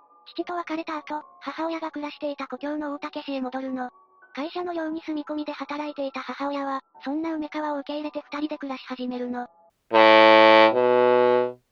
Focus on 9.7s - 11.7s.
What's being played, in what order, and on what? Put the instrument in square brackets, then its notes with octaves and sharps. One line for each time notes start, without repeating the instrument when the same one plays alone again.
[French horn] A2
B2